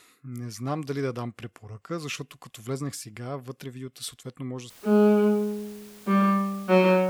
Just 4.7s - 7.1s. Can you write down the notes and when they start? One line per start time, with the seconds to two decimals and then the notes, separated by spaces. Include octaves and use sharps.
4.84 G#3
6.07 G3
6.69 F#3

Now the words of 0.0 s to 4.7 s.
не знам дали да дам препоръка, защото като влезнах сега, вътре видеота съответно може да